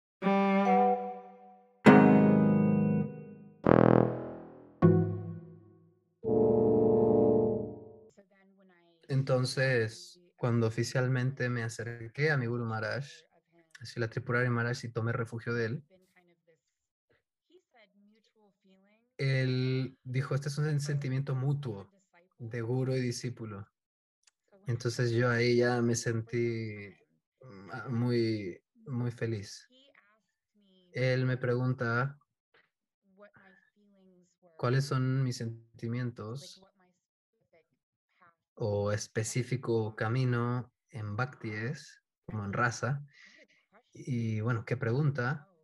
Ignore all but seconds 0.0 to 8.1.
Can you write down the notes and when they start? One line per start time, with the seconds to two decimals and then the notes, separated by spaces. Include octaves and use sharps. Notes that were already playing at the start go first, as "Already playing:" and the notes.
0.23 G3
0.65 B4 F#5
1.86 G#2 C3 D#3 F#3 G#3 B3
3.65 E1
4.82 G#2 E3 F3 F#4
6.25 D2 G2 A#2 G#3 A4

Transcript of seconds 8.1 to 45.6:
Entonces, cuando oficialmente me acerqué a mi Guru Maharaj, así la Tripurari Maharaj y tomé refugio de él, él dijo, este es un sentimiento mutuo de guru y discípulo. Entonces yo ahí ya me sentí mm, ah, muy muy feliz. Él me pregunta cuáles son mis sentimientos o específico camino en Bhakti es, como en raza. Y bueno, qué pregunta.